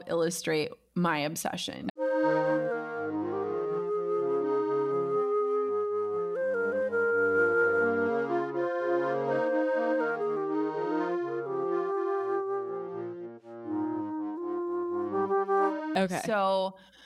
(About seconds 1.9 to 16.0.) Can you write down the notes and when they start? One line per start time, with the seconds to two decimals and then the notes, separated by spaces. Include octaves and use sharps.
1.98 D#4 C5
2.23 D#3
2.47 A#3
2.71 D#3 A#4
2.96 G#2
3.12 D#4
3.19 D#3 F4
3.33 G4
3.44 F3 G#4
3.69 F3
3.93 F3
4.17 C#3
4.41 D#4
4.65 C#3
4.90 F3
5.13 C4
5.39 C4
5.63 G#2
5.87 G#2
6.12 F3
6.36 G2 C5
6.54 A#4
6.60 G#3
6.72 C5
6.84 G2
6.91 A#4
7.08 G2
7.33 F3
7.57 G2
7.81 A#3
8.05 C#3
8.29 F4
8.54 F4 C5
8.79 C#3
9.03 A#3
9.27 D#4 C5
9.51 D#4
9.76 A#3
10.00 D#3 A#4
10.19 G#4
10.25 D#3
10.37 G4
10.49 D#4
10.55 G#4
10.73 F3 G#4
10.91 A#4
10.98 F4
11.21 C#3
11.28 A#4
11.46 F3 G4
11.71 F4
11.94 F4
12.19 A#2
12.44 A#2
12.67 F3
12.91 A#2
13.16 A#2
13.41 A#2
13.65 G#2 D#4
13.89 G#2
14.13 G#2
14.37 G#2 F4
14.62 G#2
14.87 G#2
15.10 G3 G4
15.29 G4
15.35 G3
15.47 G4
15.59 D#4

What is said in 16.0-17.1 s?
Okay. So,